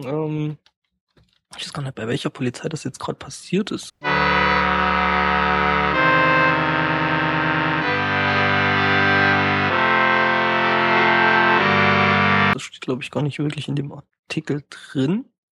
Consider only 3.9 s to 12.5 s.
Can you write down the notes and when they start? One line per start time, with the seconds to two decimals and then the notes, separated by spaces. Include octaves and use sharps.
4.03 D2 D3 F#3 B4
5.92 E2 C3 D#3 C5
7.80 G2 D3 G3 B3 B4
8.27 G#4
8.75 G4
9.68 F2 C3 F3 A3
10.63 G4
10.94 F#4
11.26 F4
11.56 G2 D3 G3 A#3 F#4